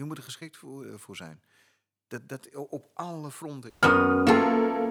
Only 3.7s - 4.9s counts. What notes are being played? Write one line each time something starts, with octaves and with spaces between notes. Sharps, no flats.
F#2 B3 D#6 F6
A3 A#3 F4 A4